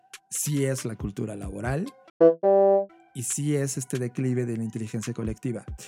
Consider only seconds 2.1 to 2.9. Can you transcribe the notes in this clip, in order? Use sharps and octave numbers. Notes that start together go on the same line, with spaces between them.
E3
G3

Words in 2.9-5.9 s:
y sí es este declive de la inteligencia colectiva.